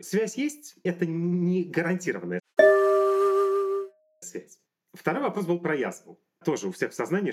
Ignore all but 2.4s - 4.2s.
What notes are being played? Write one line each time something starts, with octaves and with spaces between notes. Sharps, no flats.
G4 D#5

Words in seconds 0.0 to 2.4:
связь есть, это не гарантированная